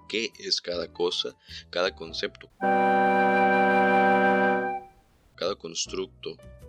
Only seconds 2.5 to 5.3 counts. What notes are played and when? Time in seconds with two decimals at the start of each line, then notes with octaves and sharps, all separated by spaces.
2.62 B2 G3 C4 G5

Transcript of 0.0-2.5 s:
qué es cada cosa, cada concepto,